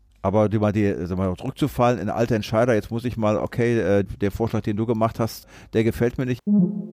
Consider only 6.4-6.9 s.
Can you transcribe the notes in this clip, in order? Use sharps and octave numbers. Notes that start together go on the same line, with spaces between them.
G#3
F3